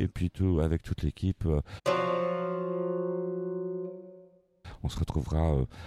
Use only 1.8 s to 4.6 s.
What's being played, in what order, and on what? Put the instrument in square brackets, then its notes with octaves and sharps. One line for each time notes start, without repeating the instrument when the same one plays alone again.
[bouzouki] F3 F#3